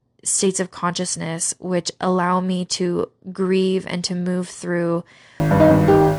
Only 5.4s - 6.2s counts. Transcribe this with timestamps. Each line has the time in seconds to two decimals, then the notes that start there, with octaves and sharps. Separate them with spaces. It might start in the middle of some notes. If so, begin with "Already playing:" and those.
Already playing: G#1
5.51 G2
5.60 D#4
5.70 G#1
5.88 D#3 G4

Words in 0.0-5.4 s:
states of consciousness, which allow me to grieve and to move through